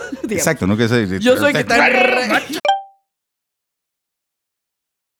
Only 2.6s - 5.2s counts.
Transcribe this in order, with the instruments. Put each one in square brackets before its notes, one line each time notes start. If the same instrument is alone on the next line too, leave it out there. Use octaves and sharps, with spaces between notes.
[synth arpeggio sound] D5 G5